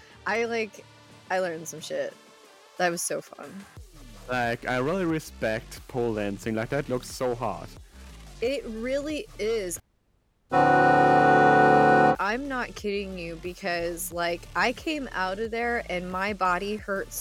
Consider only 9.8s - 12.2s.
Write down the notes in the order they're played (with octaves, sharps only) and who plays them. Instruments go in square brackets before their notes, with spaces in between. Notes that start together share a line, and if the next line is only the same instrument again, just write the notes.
[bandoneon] D2 A2 F3 C4 F#4 B4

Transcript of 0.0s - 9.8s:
I like, I learned some shit. That was so fun. Like, I really respect pole dancing. Like, that looks so hard. It really is.